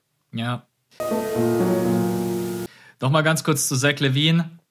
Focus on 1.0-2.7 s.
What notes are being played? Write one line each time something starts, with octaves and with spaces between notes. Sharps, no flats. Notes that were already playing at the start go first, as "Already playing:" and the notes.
Already playing: D#5
A3
A#2
F#3
A#2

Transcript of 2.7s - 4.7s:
noch mal ganz kurz zu Zach Levine.